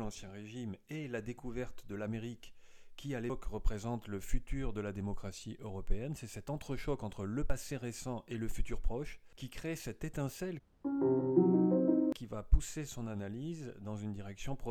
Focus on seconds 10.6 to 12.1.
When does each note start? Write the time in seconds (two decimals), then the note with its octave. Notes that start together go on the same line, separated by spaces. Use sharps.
10.84 C#4
11.01 C3
11.19 C3
11.36 F#3
11.54 D#4
11.71 C4
11.88 D#4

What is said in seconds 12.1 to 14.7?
qui va pousser son analyse dans une direction